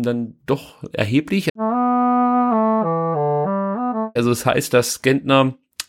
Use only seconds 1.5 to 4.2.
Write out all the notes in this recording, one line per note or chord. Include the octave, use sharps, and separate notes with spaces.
A3
B3
A3
E3
D3
G3
B3
A3